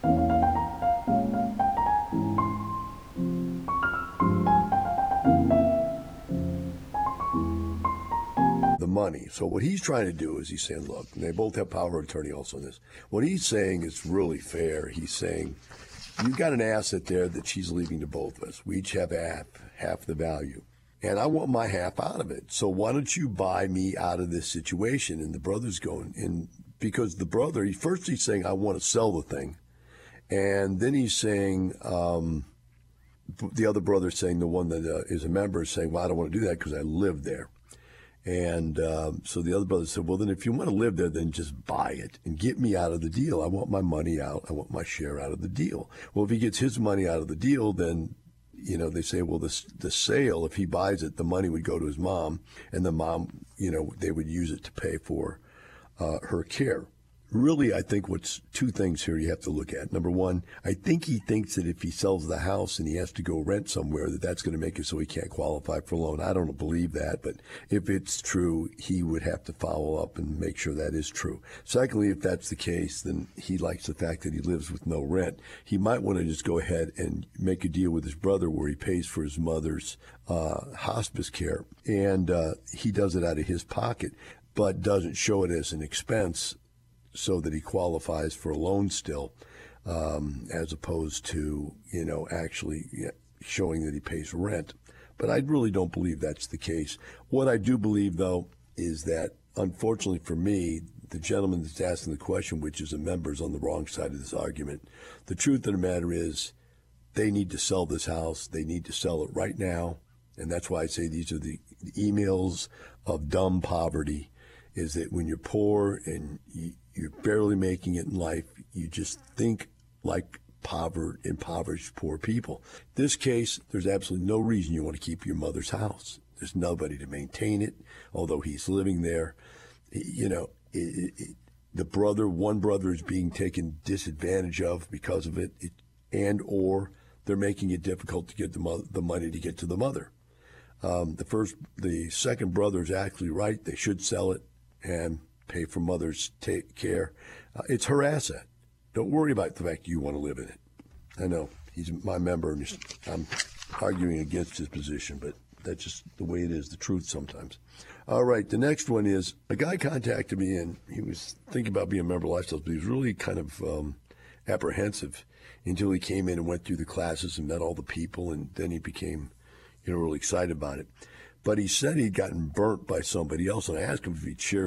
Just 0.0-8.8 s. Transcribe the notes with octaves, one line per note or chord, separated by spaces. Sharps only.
E2 E3 A#3 C#4 F5
F5
F5
G5
A#5
F5
A#2 G#3 C#4 F5
F5
G5
A#5
G#5
G#2 E3 G#3 C#4
C6
C3 F3 C4
C#6
F6
E6
G2 F3 G#3 C6
G#5
G5
F5
G5
G5
F2 C#3 E3 A#3 F5
E5
F2 C#3 F3 C4
G#5
C6
C#6
E2 E3 G#3
C6
A#5
C3 F3 A#3 G#5
G5